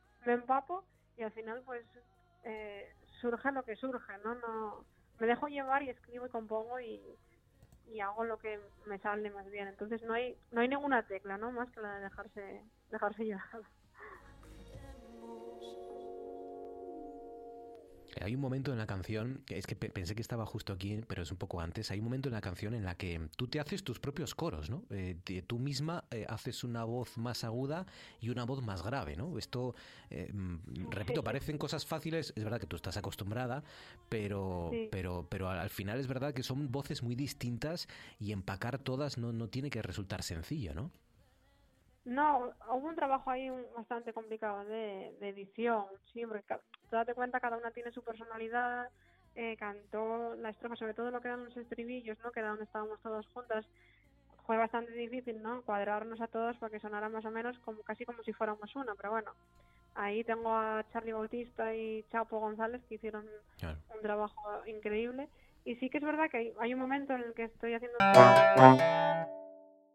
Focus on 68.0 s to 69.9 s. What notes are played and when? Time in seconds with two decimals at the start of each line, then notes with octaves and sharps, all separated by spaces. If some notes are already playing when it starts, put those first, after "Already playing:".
Already playing: G3
68.14 B2 E4
68.36 G3
68.57 C3 D4
68.79 E3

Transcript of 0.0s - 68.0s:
me empapo y al final pues eh, surge lo que surge no no me dejo llevar y escribo y compongo y, y hago lo que me sale más bien. Entonces no hay no hay ninguna tecla no más que la de dejarse dejarse llevar Hay un momento en la canción, es que pe- pensé que estaba justo aquí, pero es un poco antes. Hay un momento en la canción en la que tú te haces tus propios coros, ¿no? Eh, te- tú misma eh, haces una voz más aguda y una voz más grave, ¿no? Esto, eh, mm, repito, parecen cosas fáciles. Es verdad que tú estás acostumbrada, pero, Sí. pero, pero al, al final es verdad que son voces muy distintas y empacar todas no, no tiene que resultar sencillo, ¿no? No, hubo un trabajo ahí bastante complicado de, de edición, sí, porque tú date cuenta, cada una tiene su personalidad, eh, cantó la estrofa, sobre todo lo que eran los estribillos, ¿no? Que era donde estábamos todas juntas, fue bastante difícil, ¿no? Cuadrarnos a todos para que sonara más o menos como casi como si fuéramos una, pero bueno, ahí tengo a Charlie Bautista y Chapo González que hicieron Claro. un trabajo increíble. Y sí que es verdad que hay, hay un momento en el que estoy haciendo